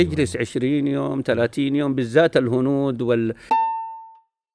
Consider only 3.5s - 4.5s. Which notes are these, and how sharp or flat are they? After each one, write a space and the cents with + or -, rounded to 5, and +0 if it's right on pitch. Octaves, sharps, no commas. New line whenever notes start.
A5 +35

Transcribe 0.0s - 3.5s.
يجلس 20 يوم 30 يوم بالذات الهنود واللي